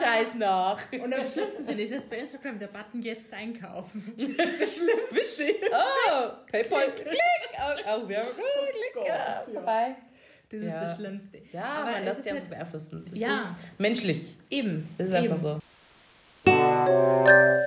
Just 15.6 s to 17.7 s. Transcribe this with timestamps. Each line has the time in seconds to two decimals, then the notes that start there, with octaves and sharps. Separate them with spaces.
16.47 B2 D3 F#4 E7
16.86 C3 C#5
17.26 D5 G6 A6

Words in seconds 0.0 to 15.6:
Scheiß nach. Und am schlimmsten finde ich jetzt bei Instagram der Button jetzt einkaufen. Das ist das Schlimmste. Oh, Paypal, klick. Oh, oh wir haben gut, klick. Ja. vorbei. Das Ja. ist das Schlimmste. Ja, aber man lässt ist sich halt einfach beeinflussen. Das Ja. ist menschlich. eben. Das ist eben. einfach so.